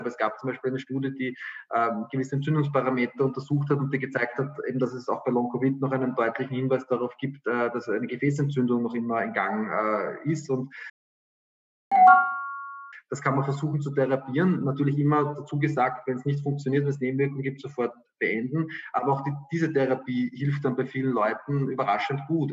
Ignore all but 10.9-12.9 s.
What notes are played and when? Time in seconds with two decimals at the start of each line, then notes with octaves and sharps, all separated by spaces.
11.91 F#5 G5
12.07 C#6 F6